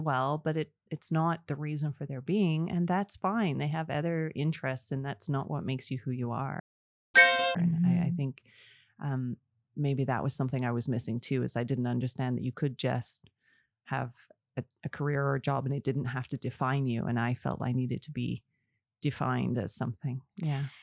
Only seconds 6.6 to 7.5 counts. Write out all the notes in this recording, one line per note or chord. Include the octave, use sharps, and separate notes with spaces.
C5 F5 G6 A#6 C#7